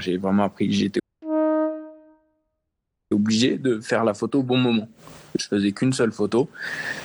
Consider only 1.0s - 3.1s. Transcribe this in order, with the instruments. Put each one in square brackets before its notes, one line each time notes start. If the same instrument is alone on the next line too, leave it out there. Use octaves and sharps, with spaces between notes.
[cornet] D#4